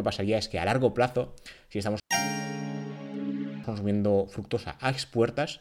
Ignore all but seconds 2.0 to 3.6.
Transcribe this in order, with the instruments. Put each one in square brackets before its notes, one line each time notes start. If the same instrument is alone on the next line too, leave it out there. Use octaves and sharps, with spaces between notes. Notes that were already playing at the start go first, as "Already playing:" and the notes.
[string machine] D3 G#3 C#4 [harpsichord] F5 G5 A#5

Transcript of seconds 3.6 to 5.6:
consumiendo fructosa a expuertas,